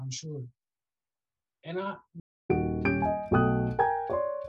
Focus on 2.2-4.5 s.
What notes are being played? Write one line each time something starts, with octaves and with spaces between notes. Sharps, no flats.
D#1 D#3 F#4 F#5 D7
D#1 C#4 G4 G6 D7
D#5 G#5
B1 B2 A3 G5 D#6 F#6
A#4 G5 G#5 A#5 G#6
C#5 D5 C6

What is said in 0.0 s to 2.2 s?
I'm sure. And I,